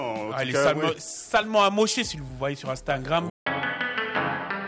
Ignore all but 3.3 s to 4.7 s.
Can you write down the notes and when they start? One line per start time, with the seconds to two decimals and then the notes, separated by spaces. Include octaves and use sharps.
3.46 F2 C#3 E3 C#4
3.63 B3
3.81 B3
3.98 A3
4.15 F2 C#3 E3 G#3
4.50 G3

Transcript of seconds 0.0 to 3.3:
en Ah, il est salement, oui. salement amoché si vous voyez sur Instagram.